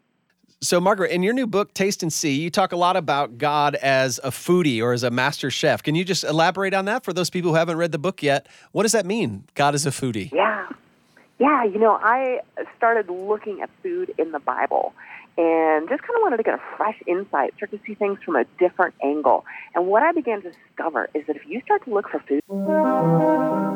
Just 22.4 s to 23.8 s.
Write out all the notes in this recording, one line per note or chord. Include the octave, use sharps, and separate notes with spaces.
G3
D#4
C4
E3
D#4
C4
G3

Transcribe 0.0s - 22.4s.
So, Margaret, in your new book, Taste and See, you talk a lot about God as a foodie or as a master chef. Can you just elaborate on that for those people who haven't read the book yet? What does that mean, God is a foodie? Yeah. Yeah, you know, I started looking at food in the Bible and just kind of wanted to get a fresh insight, start to see things from a different angle. And what I began to discover is that if you start to look for food